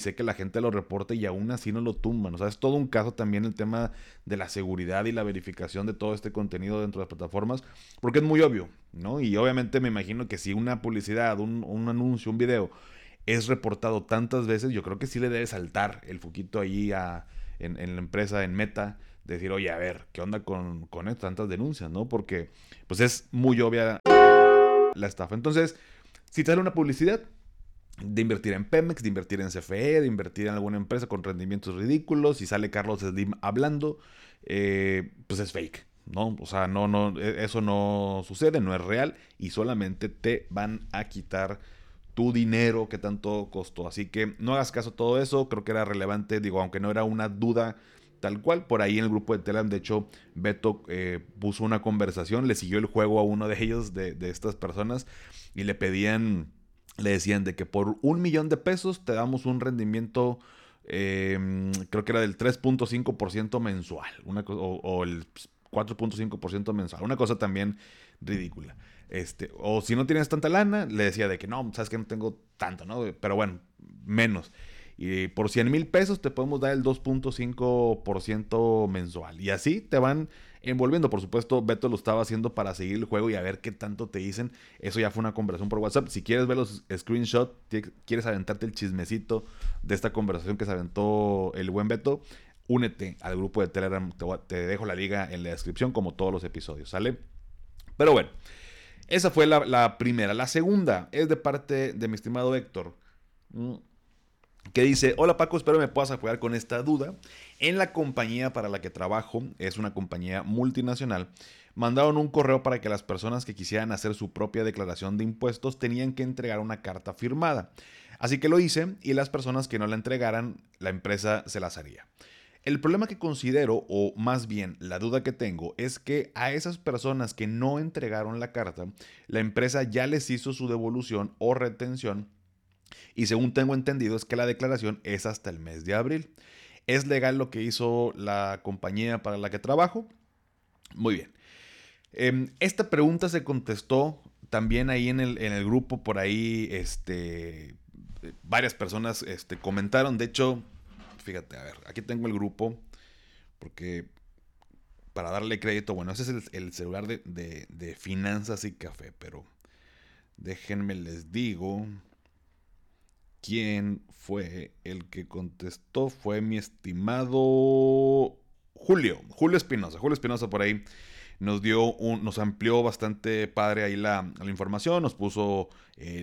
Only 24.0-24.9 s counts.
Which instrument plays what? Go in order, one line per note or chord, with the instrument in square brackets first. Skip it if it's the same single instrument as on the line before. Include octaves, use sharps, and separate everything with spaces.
[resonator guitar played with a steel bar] C4 F#4 [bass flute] G#4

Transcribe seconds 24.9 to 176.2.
la estafa. Entonces, si te sale una publicidad, de invertir en Pemex, de invertir en CFE, de invertir en alguna empresa con rendimientos ridículos, y sale Carlos Slim hablando, eh, pues es fake. ¿no? O sea, no, no, e, eso no sucede, no es real y solamente te van a quitar tu dinero que tanto costó. Así que no hagas caso a todo eso, creo que era relevante, digo, aunque no era una duda tal cual, por ahí en el grupo de Telegram, de hecho, Beto eh, puso una conversación, le siguió el juego a uno de ellos, de, estas personas, y le pedían le decían de que por un millón de pesos te damos un rendimiento, em, creo que era del 3.5% mensual, una o, el 4.5% mensual, una cosa también ridícula. Este, o si no tienes tanta lana, le decía de que no, sabes que no tengo tanto, ¿no? Pero bueno, menos. Y por 100 mil pesos te podemos dar el 2.5% mensual. Y así te van envolviendo. Por supuesto, Beto lo estaba haciendo para seguir el juego y a ver qué tanto te dicen. Eso ya fue una conversación por WhatsApp. Si quieres ver los screenshots, quieres aventarte el chismecito de esta conversación que se aventó el buen Beto, únete al grupo de Telegram. Te, dejo la liga en la descripción como todos los episodios, ¿sale? Pero bueno, esa fue la, primera. La segunda es de parte de mi estimado Héctor. Mm, que dice, hola Paco, espero me puedas apoyar con esta duda. En la compañía para la que trabajo, es una compañía multinacional, mandaron un correo para que las personas que quisieran hacer su propia declaración de impuestos tenían que entregar una carta firmada. Así que lo hice y las personas que no la entregaran, la empresa se las haría. El problema que considero, o más bien la duda que tengo, es que a esas personas que no entregaron la carta, la empresa ya les hizo su devolución o retención y según tengo entendido es que la declaración es hasta el mes de abril. ¿Es legal lo que hizo la compañía para la que trabajo? Muy bien. Em, esta pregunta se contestó también ahí en el, en el grupo, por ahí este, varias personas este, comentaron. De hecho, fíjate, a ver, aquí tengo el grupo, porque para darle crédito, bueno, ese es el, celular de, de finanzas y café, pero déjenme les digo. ¿Quién fue el que contestó? Fue mi estimado Julio, Julio Espinosa. Julio Espinosa por ahí nos dio un, nos amplió bastante padre ahí la, información, nos puso eh,